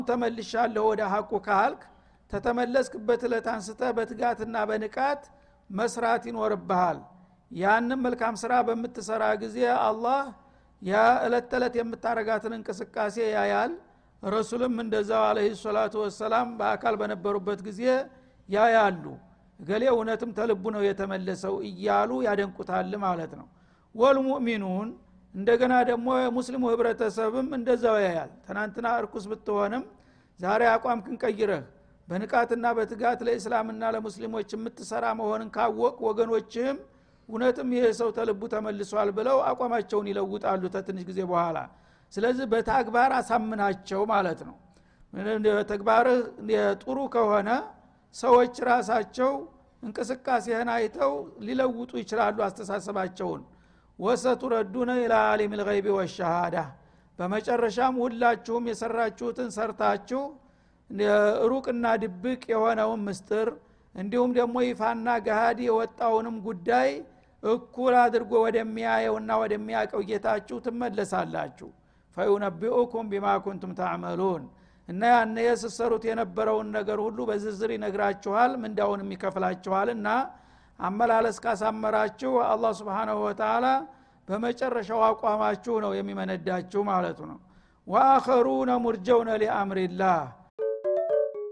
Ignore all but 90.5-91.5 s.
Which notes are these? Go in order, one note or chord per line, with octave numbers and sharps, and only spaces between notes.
A4 C#5
F#4 D5
E5
A4 C#5 D5
G#4